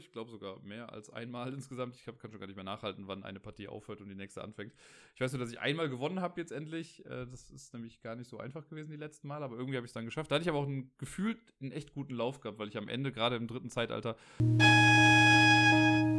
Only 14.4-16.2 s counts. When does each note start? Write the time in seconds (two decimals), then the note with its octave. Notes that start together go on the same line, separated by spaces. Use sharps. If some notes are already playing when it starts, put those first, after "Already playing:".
Already playing: A#2 D#4
14.59 D#4 G#5
14.97 D#4
15.34 D#4
15.72 D#4